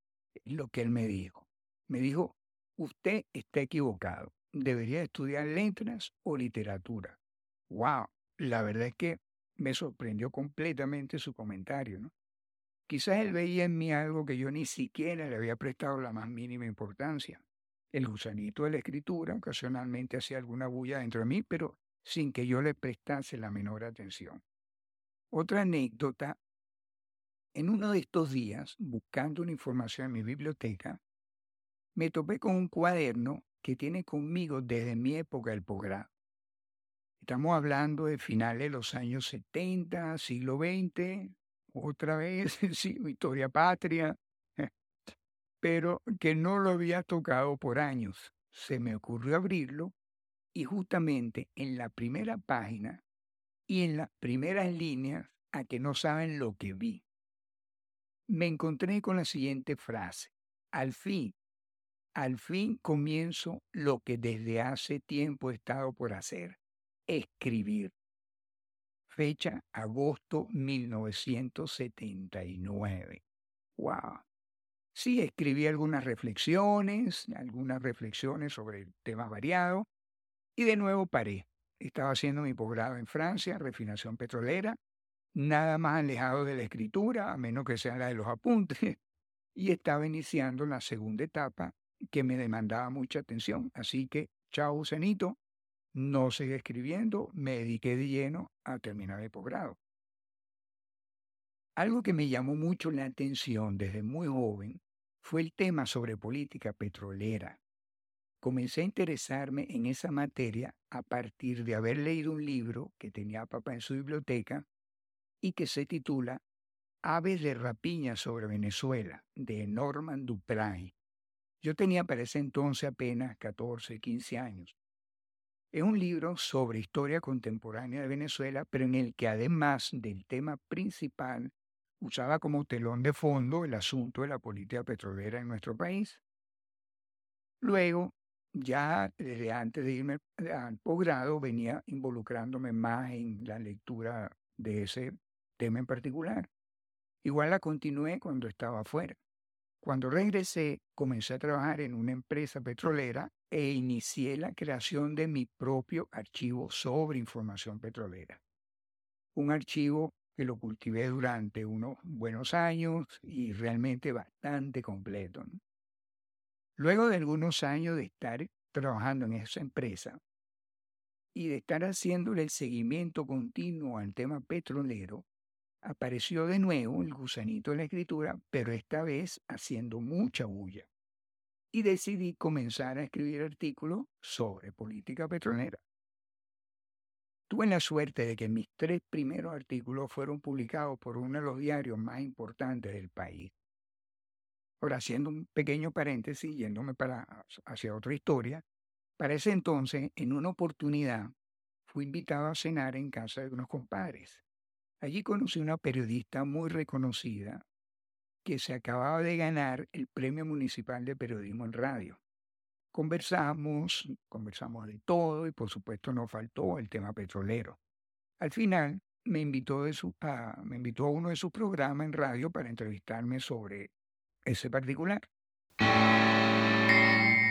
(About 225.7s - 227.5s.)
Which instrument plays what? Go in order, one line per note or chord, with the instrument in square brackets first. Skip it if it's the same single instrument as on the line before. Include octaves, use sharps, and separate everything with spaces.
[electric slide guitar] A2 [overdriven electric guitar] G3 C#4
[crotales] A#6 C7 C#7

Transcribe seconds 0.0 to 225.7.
lo que él me dijo. Me dijo, usted está equivocado, debería estudiar letras o literatura. ¡Wow! La verdad es que me sorprendió completamente su comentario, ¿no? Quizás él veía en mí algo que yo ni siquiera le había prestado la más mínima importancia. El gusanito de la escritura ocasionalmente hacía alguna bulla dentro de mí, pero sin que yo le prestase la menor atención. Otra anécdota, en uno de estos días, buscando una información en mi biblioteca, me topé con un cuaderno que tiene conmigo desde mi época del posgrado. Estamos hablando de finales de los años 70, siglo XX, otra vez, sí, historia patria, pero que no lo había tocado por años. Se me ocurrió abrirlo y justamente en la primera página y en las primeras líneas, a que no saben lo que vi, me encontré con la siguiente frase. Al fin, al fin comienzo lo que desde hace tiempo he estado por hacer, escribir. Fecha agosto 1979. ¡Wow! Sí, escribí algunas reflexiones, algunas reflexiones sobre temas variados, y de nuevo paré. Estaba haciendo mi posgrado en Francia, refinación petrolera, nada más alejado de la escritura, a menos que sea la de los apuntes, y estaba iniciando la segunda etapa que me demandaba mucha atención. Así que, chao, Cenito, no seguí escribiendo, me dediqué de lleno a terminar el posgrado. Algo que me llamó mucho la atención desde muy joven fue el tema sobre política petrolera. Comencé a interesarme en esa materia a partir de haber leído un libro que tenía papá en su biblioteca y que se titula Aves de rapiña sobre Venezuela, de Norman Dupray. Yo tenía para ese entonces apenas 14, 15 años. Es un libro sobre historia contemporánea de Venezuela, pero en el que además del tema principal usaba como telón de fondo el asunto de la política petrolera en nuestro país. Luego, ya desde antes de irme al posgrado, venía involucrándome más en la lectura de ese tema en particular. Igual la continué cuando estaba afuera. Cuando regresé, comencé a trabajar en una empresa petrolera e inicié la creación de mi propio archivo sobre información petrolera. Un archivo que lo cultivé durante unos buenos años y realmente bastante completo. Luego de algunos años de estar trabajando en esa empresa y de estar haciéndole el seguimiento continuo al tema petrolero, apareció de nuevo el gusanito de la escritura, pero esta vez haciendo mucha bulla. Y decidí comenzar a escribir artículos sobre política petrolera. Tuve la suerte de que mis tres primeros artículos fueron publicados por uno de los diarios más importantes del país. Ahora, haciendo un pequeño paréntesis, yéndome para, hacia otra historia, para ese entonces, en una oportunidad, fui invitado a cenar en casa de unos compadres. Allí conocí a una periodista muy reconocida que se acababa de ganar el Premio Municipal de Periodismo en Radio. Conversamos, conversamos de todo y por supuesto no faltó el tema petrolero. Al final me invitó, de su, a, me invitó a uno de sus programas en radio para entrevistarme sobre ese particular.